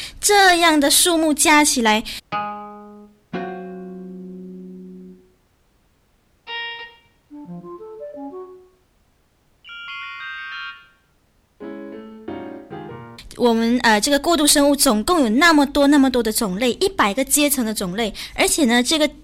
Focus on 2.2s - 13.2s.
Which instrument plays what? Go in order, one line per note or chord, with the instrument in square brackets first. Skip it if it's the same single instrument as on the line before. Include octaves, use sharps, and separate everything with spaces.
[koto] G#3
[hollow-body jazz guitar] F#3 C4 F4 F#4 F5
[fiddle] A#4
[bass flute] D4
F3
F4
A4
D5
C#4
F#4
[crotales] F6 D7 F7 F#7
C#6 C7 D7 D#7 F#7 G7
F#6 A#6 C7
D#6 G6 A#6 E7 F7
C#7
E6 F6 A6 C#7 D#7 F7
[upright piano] G#3 C#4 E4
A3
A2 G3 C#4 D#4 F4 F#4
D#3 G#3 F4 G4 G#4
A#2 A#4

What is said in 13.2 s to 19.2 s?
我们呃这个过渡生物总共有那么多那么多的种类，一百个阶层的种类，而且呢这个。